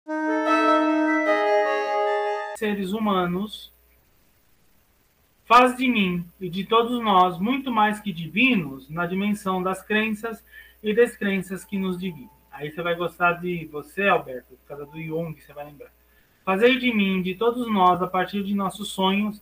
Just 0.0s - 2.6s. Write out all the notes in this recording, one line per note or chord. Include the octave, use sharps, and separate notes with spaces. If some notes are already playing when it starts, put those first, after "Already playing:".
D#4
A4
D#4 E5
D#4
D#4
E5
G#4 D#5
D#5
G#4 C#5
G#4
A5
D#5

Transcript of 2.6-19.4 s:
seres humanos, faz de mim e de todos nós muito mais que divinos na dimensão das crenças e descrenças que nos dividem. Aí você vai gostar de você, Alberto, por causa do Jung, você vai lembrar. Fazer de mim, de todos nós, a partir de nossos sonhos,